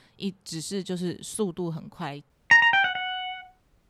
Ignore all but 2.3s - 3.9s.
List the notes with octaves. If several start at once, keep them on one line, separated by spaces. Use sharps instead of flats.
A#5
A#5
G5
F#5
F#5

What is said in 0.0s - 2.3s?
一只是就是速度很快。